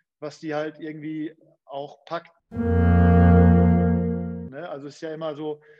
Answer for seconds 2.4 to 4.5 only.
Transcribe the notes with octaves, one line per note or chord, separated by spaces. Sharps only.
F2 A#3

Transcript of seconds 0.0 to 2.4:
was die halt irgendwie auch packt.